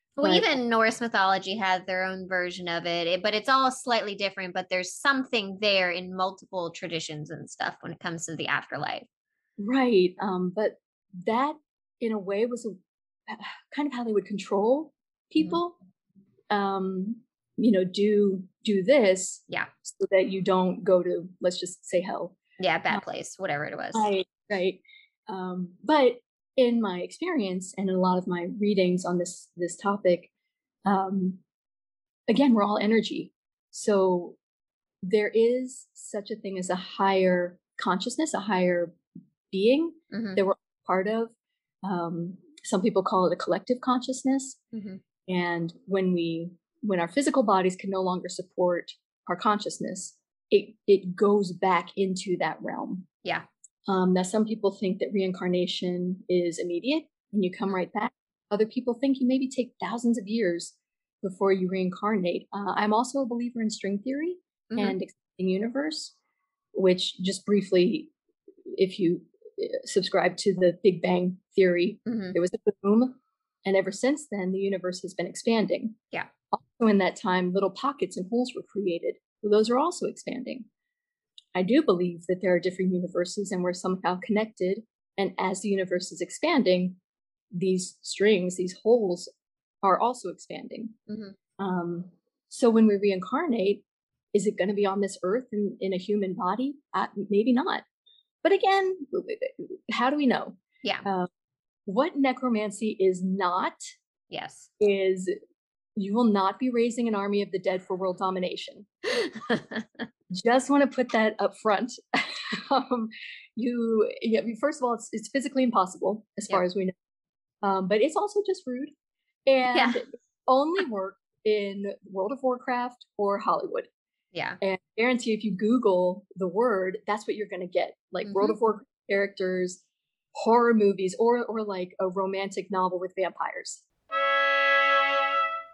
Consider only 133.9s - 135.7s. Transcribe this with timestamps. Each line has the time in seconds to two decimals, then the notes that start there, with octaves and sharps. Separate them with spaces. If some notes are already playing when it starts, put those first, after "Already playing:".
134.12 C#4 C#5 E5